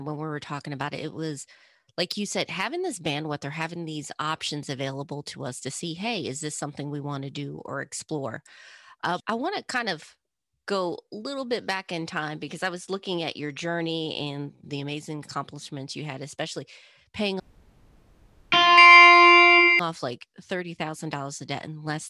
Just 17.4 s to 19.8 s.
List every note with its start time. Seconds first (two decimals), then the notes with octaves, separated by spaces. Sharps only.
18.53 F4
18.78 C7 D7 F7